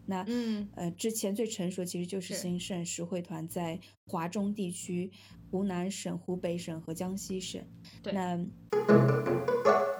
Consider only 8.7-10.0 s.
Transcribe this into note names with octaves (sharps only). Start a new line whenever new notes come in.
G#4
G#2 C3 E3 F#3 G#3
D3
F2 C#3
B4
G#4 C#5 D5 E5 F#5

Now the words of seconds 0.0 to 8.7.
那嗯呃，之前最成熟其实就是是兴盛实惠团在华中地区、湖南省、湖北省和江西省。对那